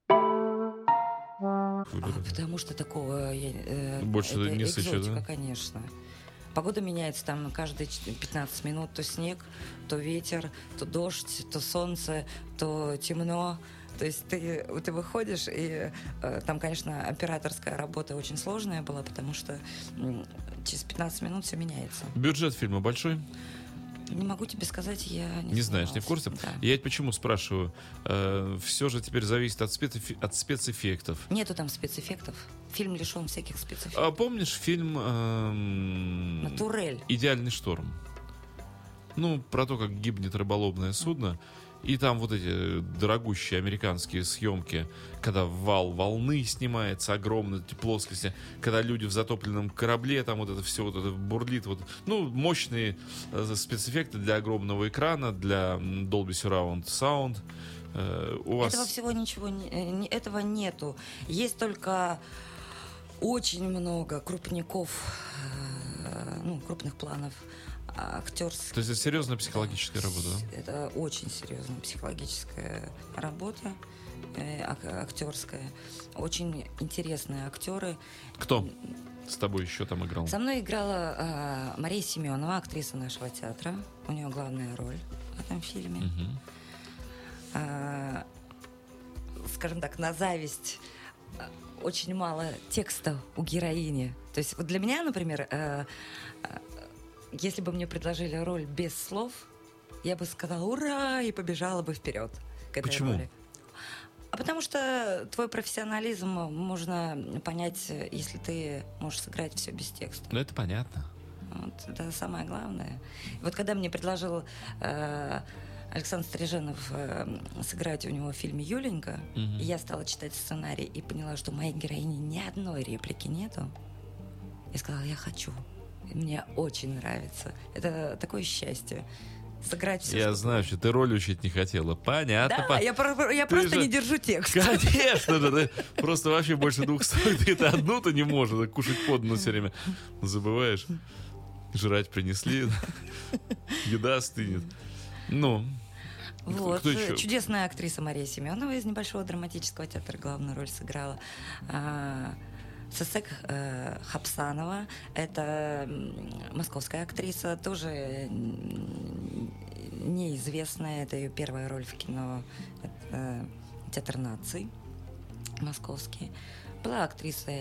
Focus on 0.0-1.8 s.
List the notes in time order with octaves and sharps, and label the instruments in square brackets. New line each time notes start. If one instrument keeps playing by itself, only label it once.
[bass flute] A3 [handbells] G4 E5 B5
[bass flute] F5 [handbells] A#5
[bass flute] G3